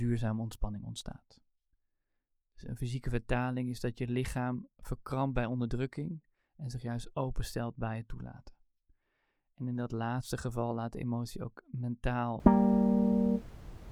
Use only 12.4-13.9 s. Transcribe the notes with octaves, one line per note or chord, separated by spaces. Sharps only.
G3 A#3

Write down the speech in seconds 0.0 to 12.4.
duurzame ontspanning ontstaat. Dus een fysieke vertaling is dat je lichaam verkrampt bij onderdrukking en zich juist openstelt bij het toelaten. En in dat laatste geval laat de emotie ook mentaal